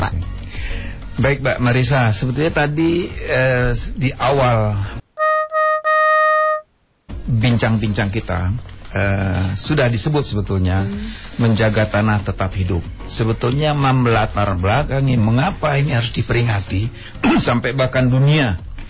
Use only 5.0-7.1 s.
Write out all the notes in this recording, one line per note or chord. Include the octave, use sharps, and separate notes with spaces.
D#5
D#5
D#5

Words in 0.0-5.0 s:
Pak? Baik Mbak Marisa sebetulnya tadi eh, di awal